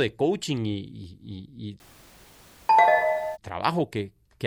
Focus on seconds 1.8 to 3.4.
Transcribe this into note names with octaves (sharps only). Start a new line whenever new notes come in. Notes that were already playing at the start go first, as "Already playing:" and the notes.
A5
F5
D#5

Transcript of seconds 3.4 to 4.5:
trabajo que, que